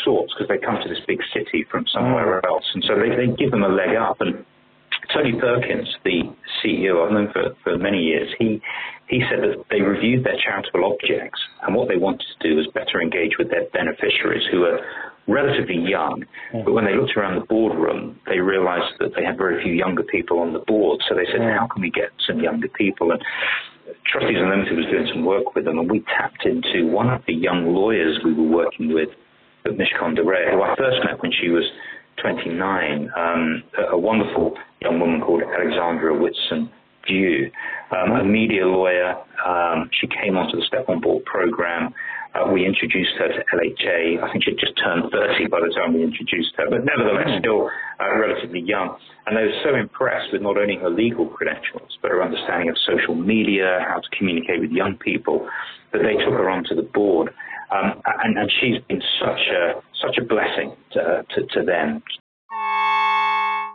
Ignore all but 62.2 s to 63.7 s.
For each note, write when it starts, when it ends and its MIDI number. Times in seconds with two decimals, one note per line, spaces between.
62.52 63.70 56
62.52 63.70 81
62.52 63.70 85